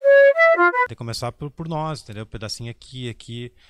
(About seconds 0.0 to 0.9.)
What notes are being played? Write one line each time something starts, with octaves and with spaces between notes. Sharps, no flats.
C#5
E5
F4
B4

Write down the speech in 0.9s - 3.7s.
Tem que começar por, por nós, entendeu? Um pedacinho aqui, aqui.